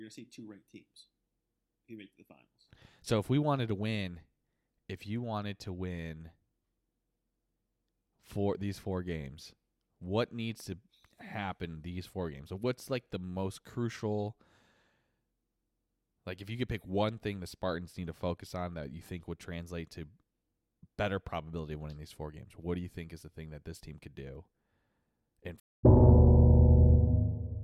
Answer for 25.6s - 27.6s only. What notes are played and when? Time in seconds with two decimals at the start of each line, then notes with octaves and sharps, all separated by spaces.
25.85 F1 D#2 G#2 B2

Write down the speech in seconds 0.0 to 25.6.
gonna see two ranked teams. If you make the finals. So if we wanted to win, if you wanted to win for these four games, what needs to happen these four games? So what's like the most crucial like if you could pick one thing the Spartans need to focus on that you think would translate to better probability of winning these four games, what do you think is the thing that this team could do and